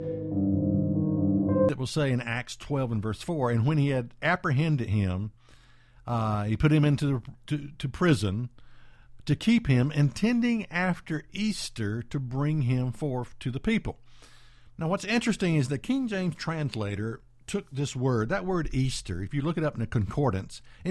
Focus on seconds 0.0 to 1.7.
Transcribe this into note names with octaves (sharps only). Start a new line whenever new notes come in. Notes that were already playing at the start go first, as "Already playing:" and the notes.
Already playing: G#1 B4
D#3
G2
G#1
G#1
D#3
G2
G#1
C5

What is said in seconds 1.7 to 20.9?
it will say in Acts 12 and verse 4, and when he had apprehended him, uh, he put him into to, to prison to keep him, intending after Easter to bring him forth to the people. Now, what's interesting is the King James translator took this word, that word Easter, if you look it up in a concordance, it